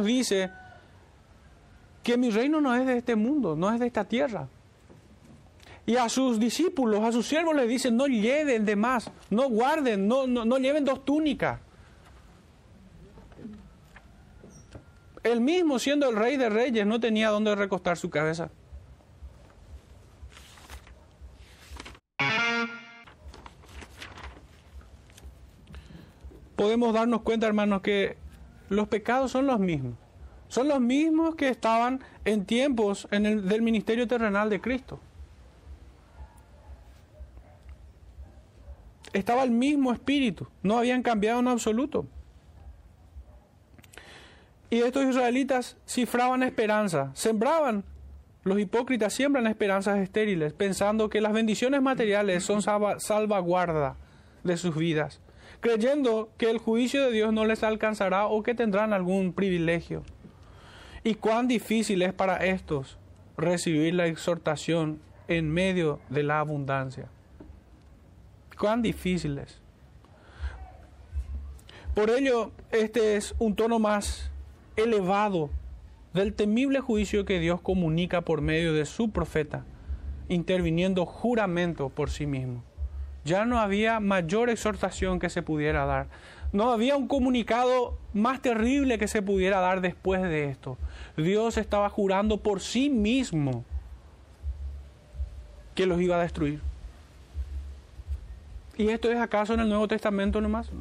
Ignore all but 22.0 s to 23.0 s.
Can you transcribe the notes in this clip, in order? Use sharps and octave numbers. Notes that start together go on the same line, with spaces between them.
C#3
A3
A#3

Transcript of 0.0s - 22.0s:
dice que mi reino no es de este mundo, no es de esta tierra. Y a sus discípulos, a sus siervos les dice, no lleven de más, no guarden, no, no, no lleven dos túnicas. Él mismo, siendo el rey de reyes, no tenía dónde recostar su cabeza.